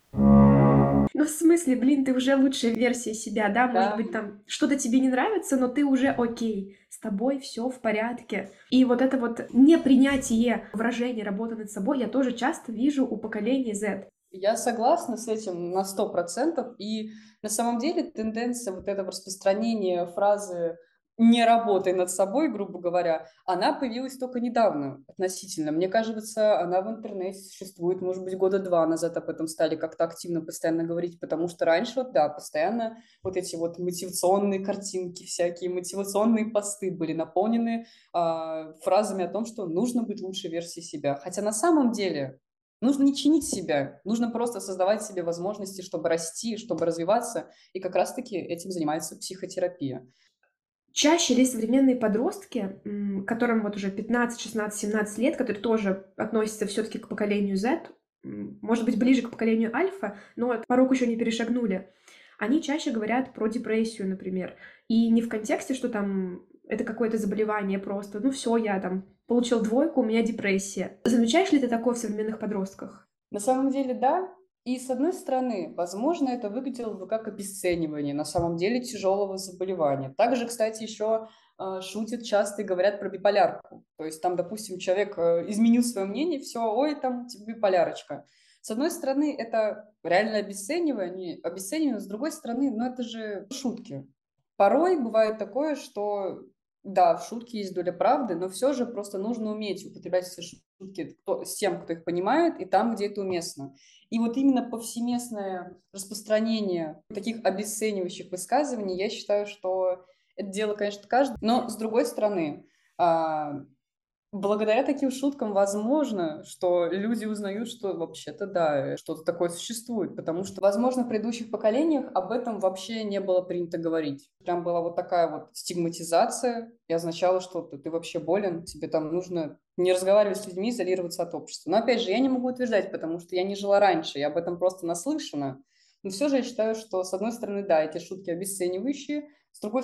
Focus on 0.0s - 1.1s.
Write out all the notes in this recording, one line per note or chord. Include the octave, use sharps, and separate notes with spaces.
C#2